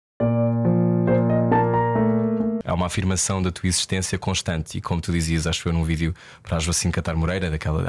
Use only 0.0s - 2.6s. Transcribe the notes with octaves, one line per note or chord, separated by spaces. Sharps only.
A#2 D5
F3
A#2 C5
D#5
A#3 A5
A#5
A3
A3